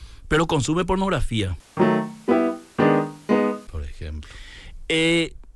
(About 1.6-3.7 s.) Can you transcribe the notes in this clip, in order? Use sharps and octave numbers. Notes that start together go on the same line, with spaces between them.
D#3 F#3 A3
G3 B3 E4 G4
D#3 G#3 B3 D4
G#3 B3 D#4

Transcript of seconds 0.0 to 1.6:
pero consume pornografía.